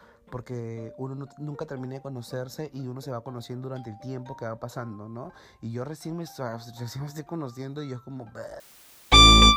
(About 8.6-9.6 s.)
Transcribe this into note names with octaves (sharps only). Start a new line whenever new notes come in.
A1 D6